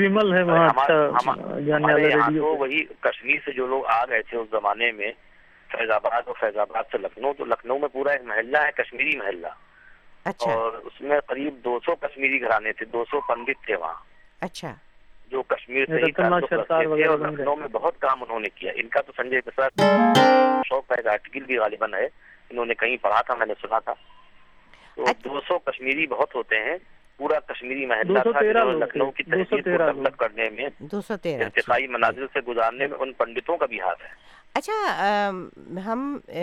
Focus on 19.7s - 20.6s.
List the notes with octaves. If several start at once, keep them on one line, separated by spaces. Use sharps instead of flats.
G3 G#3 A4
A#3
C4 D4 A#4 C5